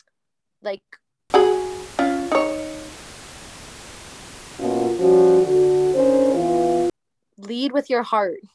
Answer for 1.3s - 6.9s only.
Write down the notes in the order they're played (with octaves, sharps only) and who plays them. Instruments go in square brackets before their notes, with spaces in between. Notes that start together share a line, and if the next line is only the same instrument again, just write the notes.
[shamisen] F#4 G#4 B5
C#4 F4
D#4 C#5
[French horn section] B2 A#3 C#4 F4
F3 G3 C#4 F#4
D3 F#4
D#3 C#4 D4 G#4 C5
E3 B3 F4